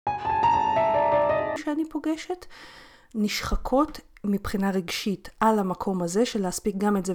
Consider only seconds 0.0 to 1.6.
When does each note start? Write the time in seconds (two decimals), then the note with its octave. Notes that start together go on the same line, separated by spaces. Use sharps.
0.07 G#5
0.25 A5
0.30 G#5
0.43 A#5
0.54 A5
0.76 E5
0.94 D5
1.12 D5
1.29 D#5